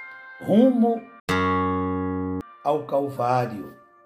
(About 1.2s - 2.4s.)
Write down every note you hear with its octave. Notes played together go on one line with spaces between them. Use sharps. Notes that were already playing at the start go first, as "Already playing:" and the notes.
F#2 C#4